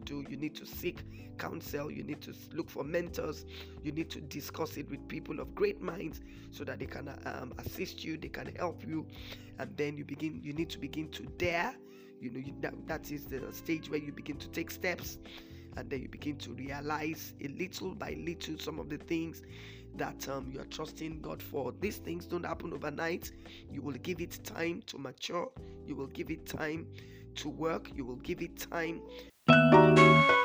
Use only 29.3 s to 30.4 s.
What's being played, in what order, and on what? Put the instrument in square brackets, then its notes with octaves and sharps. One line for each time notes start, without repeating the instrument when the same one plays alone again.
[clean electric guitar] D#2 E5 [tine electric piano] B3 [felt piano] E6 F#6
[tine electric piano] D#4 F#4 G4 [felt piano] D5 A#5
[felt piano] C#4 [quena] C#6
[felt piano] B4 [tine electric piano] B5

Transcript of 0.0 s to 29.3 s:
do. You need to seek counsel, you need to look for mentors, you need to discuss it with people of great minds so that they can um, assist you, they can help you, and then you begin. You need to begin to dare. You know, you, that, that is the stage where you begin to take steps and then you begin to realize a little by little some of the things that um, you are trusting God for. These things don't happen overnight. You will give it time to mature, you will give it time to work, you will give it time